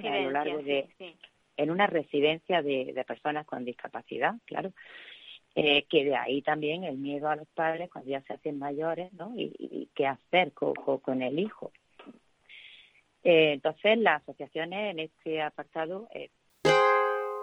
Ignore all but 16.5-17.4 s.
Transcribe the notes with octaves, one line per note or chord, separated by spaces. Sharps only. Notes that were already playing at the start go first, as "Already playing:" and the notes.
G#4 C5 F#5 G5